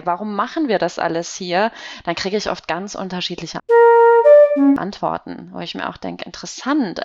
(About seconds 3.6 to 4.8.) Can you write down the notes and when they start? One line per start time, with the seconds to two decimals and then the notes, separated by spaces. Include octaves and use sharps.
3.69 A#4
4.24 D5
4.56 C#4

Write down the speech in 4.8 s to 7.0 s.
Antworten, wo ich mir auch denke, interessant.